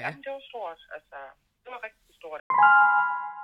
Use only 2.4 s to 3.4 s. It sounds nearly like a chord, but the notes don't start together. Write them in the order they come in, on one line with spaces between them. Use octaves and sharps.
C6 B5 G#5 F6